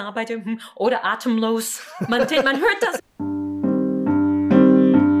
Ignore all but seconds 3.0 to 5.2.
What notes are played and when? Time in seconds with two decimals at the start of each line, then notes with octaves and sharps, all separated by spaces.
3.20 G2
3.63 D#3 G3 C4
4.07 G2
4.50 D#3 G3 C4
4.94 G2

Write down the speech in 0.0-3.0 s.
nah bei dem, hm, oder atemlos. Man, man hört das